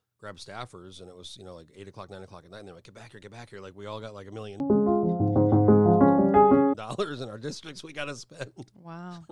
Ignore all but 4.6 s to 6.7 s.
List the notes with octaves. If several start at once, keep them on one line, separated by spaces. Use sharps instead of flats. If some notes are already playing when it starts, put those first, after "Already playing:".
Already playing: C#4
G#3
F4
F3
G#2
G#2
G#2
G#3
F3
C#4
G3
G#4
C#4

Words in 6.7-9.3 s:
dollars in our districts we got to spend. Wow.